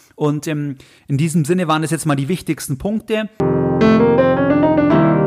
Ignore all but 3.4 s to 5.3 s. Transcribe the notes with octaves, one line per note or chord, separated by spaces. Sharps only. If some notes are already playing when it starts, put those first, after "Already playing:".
Already playing: F2 C3 D#3
A3
A#3
C4
C#4
D4
D#4
D4
D#2 D#3 G3 C4 E4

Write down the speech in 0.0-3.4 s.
Und ähm, in diesem Sinne waren das jetzt mal die wichtigsten Punkte.